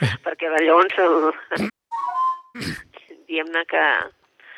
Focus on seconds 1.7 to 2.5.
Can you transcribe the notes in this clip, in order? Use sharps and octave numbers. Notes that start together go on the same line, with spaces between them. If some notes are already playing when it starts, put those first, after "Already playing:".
A#5
C#6
B5
F#5
C6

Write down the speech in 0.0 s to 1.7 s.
perquè llavors,